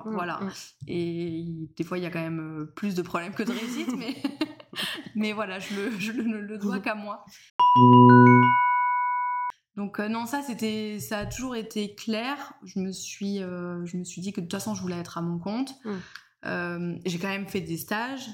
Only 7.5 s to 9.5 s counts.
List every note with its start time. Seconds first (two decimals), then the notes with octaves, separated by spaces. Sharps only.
7.60 B5
7.76 B2 B5
7.93 B5
8.09 F#6
8.27 C#7
8.43 B5